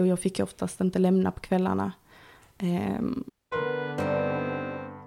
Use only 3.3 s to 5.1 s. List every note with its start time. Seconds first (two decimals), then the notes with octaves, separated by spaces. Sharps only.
3.52 D3 B3 A#4 B4 C6
3.98 G2 G3 C4 D#4 E4